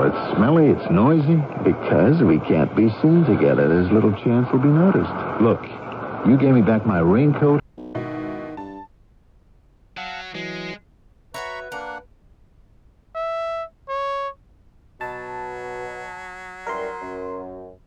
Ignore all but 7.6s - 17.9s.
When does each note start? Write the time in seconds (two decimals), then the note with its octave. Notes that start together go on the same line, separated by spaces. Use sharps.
7.77 B1
7.95 G#2 B2 D#3 E4
8.57 G2 A5
9.97 F#3 F5 F#5 A5
10.35 E3 F#3 G#3
11.34 F#4 B4 C#5 E5 A#5 B5 C#6
11.72 A#3 D4 A#4 F#5
13.15 E5
13.89 C#5
15.01 B2 F#3 A5
16.67 F#2 E3 G3 A#4 C6
17.02 F#2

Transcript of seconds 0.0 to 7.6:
It's smelly, it's noisy. Because we can't be seen together, there's little chance we'll be noticed. Look, you gave me back my raincoat.